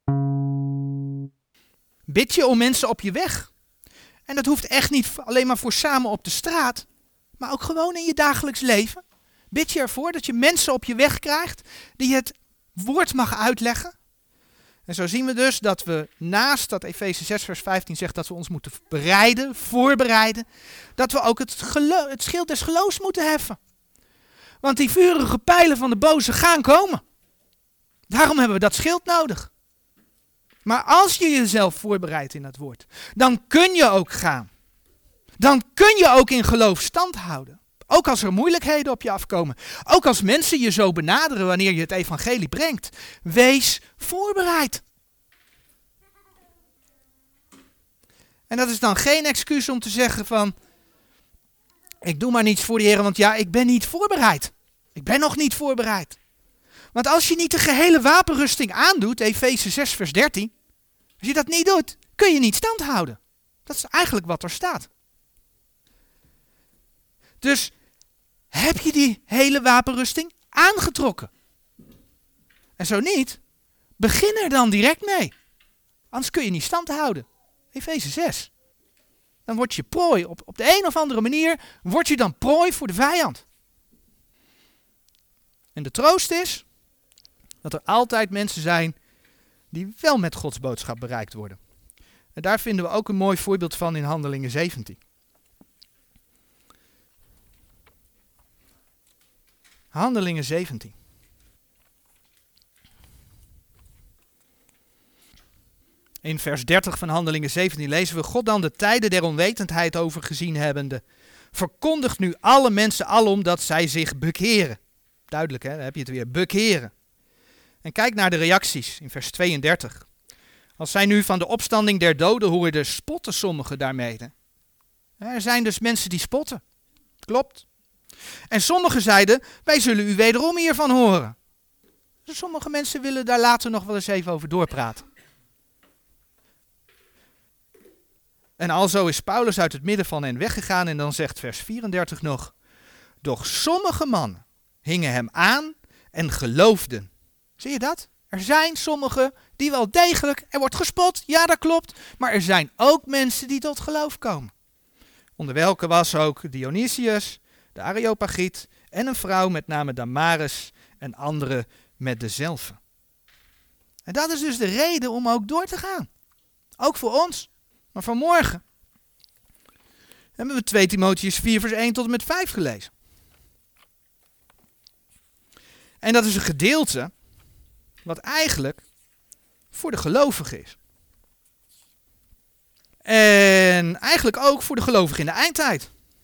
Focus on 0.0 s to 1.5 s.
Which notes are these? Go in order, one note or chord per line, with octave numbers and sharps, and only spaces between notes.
C#3